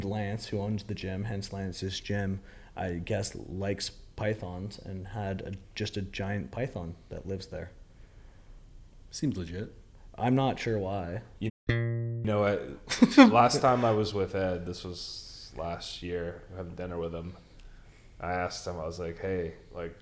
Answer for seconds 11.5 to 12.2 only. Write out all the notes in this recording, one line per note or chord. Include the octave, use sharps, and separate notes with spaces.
A#2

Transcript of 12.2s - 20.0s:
know what? last time I was with Ed, this was last year, having dinner with him. I asked him, I was like, "Hey, like